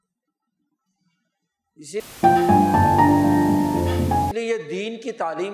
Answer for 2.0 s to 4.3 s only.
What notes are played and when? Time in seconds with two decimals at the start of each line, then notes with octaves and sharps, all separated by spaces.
2.23 F3 G5
2.49 G2 G#5
2.73 G1 A5
2.98 D3 A#5
3.24 F3
3.49 G2
3.74 F2
3.99 C3
4.11 G#5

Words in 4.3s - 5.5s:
لیے یہ دین کی تعلیم